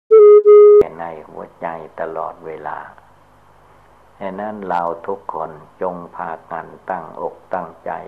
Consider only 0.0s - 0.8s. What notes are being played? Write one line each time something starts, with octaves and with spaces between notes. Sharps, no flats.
A4
G#4
G#4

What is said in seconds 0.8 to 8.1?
ในหัวใจตลอดเวลาฉะนั้นเราทุกคนจงพากันตั้งอกตั้งใจ